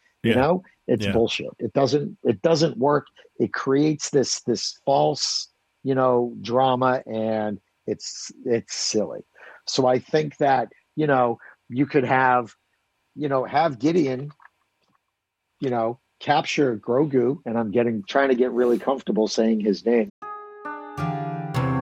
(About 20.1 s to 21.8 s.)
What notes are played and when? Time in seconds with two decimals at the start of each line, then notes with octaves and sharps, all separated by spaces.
20.22 G#4
20.65 D4
20.97 D3 E3 D4 G4 F5
21.54 E2 C3 C#5